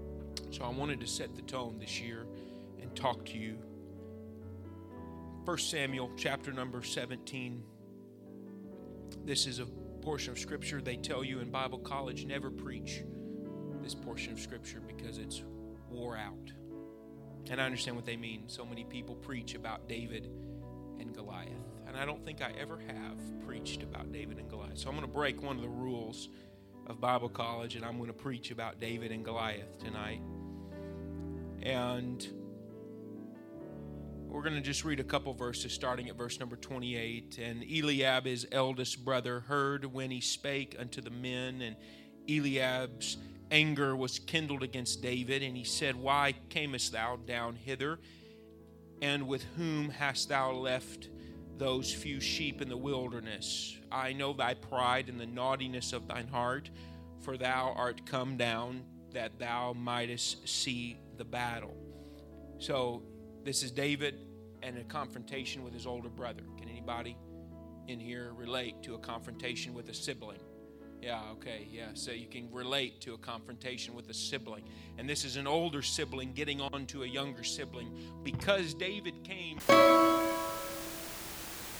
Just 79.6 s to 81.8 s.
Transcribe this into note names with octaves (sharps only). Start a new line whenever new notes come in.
E4 C#5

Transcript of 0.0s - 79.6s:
So I wanted to set the tone this year and talk to you. 1 Samuel chapter number 17. This is a portion of scripture they tell you in Bible college never preach this portion of scripture because it's wore out. And I understand what they mean. So many people preach about David and Goliath. And I don't think I ever have preached about David and Goliath. So I'm going to break one of the rules of Bible college and I'm going to preach about David and Goliath tonight. And we're going to just read a couple verses starting at verse number 28. And Eliab, his eldest brother, heard when he spake unto the men, and Eliab's anger was kindled against David, and he said, Why camest thou down hither? And with whom hast thou left those few sheep in the wilderness? I know thy pride and the naughtiness of thine heart, for thou art come down that thou mightest see the battle. So, this is David and a confrontation with his older brother. Can anybody in here relate to a confrontation with a sibling? Yeah, okay, yeah. So you can relate to a confrontation with a sibling. And this is an older sibling getting on to a younger sibling because David came